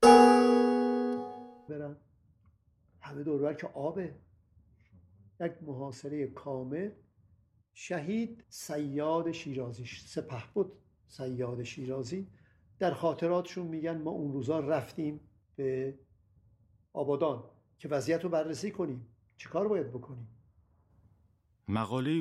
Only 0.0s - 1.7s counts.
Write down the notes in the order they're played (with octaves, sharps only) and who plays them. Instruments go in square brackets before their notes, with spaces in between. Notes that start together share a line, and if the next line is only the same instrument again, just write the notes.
[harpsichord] B3 G#4 C#5 [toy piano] A#4 G#5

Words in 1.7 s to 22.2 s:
برن؟ همه دوربر که آبه. یک محاصره کامل. شهید سیاد شیرازی سپه بود سیاد شیرازی. در خاطراتشون میگن ما اون روزا رفتیم به آبادان که وضعیت رو بررسی کنیم چیکار باید بکنیم مقاله